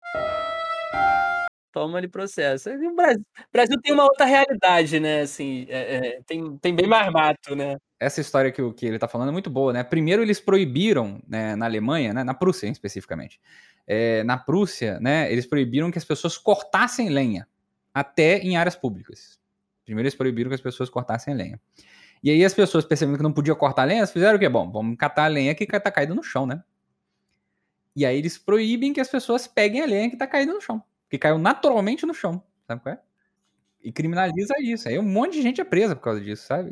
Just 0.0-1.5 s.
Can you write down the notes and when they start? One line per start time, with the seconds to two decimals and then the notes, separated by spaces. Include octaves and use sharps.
0.04 F5
0.14 D#5 E5
0.92 F5 G5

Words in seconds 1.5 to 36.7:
Toma ali processo. o Brasil, o Brasil tem uma outra realidade, né? Assim, é, é, tem, tem bem mais mato, né? Essa história que, que ele está falando é muito boa, né? Primeiro eles proibiram, né, na Alemanha, né, na Prússia especificamente, é, na Prússia, né, eles proibiram que as pessoas cortassem lenha, até em áreas públicas. Primeiro eles proibiram que as pessoas cortassem lenha. E aí as pessoas percebendo que não podia cortar lenha, fizeram o quê? Bom, vamos catar a lenha que tá caída no chão, né? E aí eles proíbem que as pessoas peguem a lenha que tá caída no chão. Que caiu naturalmente no chão. Sabe qual é? E criminaliza isso. Aí um monte de gente é presa por causa disso, sabe?